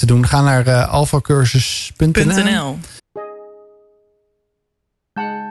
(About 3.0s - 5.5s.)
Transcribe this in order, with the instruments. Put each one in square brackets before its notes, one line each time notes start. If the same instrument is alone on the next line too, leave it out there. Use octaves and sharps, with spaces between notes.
[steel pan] G#4 D#5
[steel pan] G#3 F#5 [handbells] A5 G6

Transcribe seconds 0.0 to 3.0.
te doen, ga naar uh, alphacursus.nl. .nl.